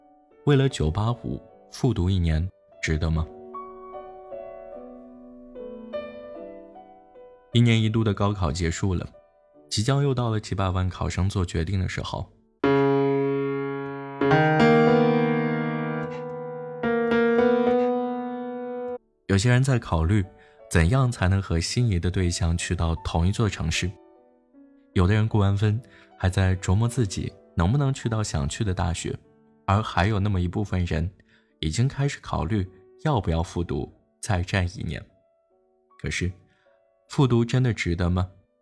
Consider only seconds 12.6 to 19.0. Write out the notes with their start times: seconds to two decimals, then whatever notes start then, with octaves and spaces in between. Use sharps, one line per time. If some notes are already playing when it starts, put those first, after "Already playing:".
12.64 C#3
14.21 C#3
14.31 D#3
14.60 A#3
14.87 B3
16.83 A#3
17.11 A#3
17.38 B3
17.67 B3